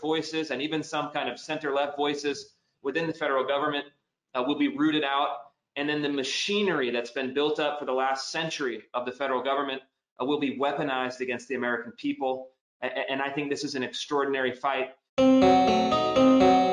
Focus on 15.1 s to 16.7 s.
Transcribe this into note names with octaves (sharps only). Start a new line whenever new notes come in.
C4
F#3
A3
D#4
C4
F#3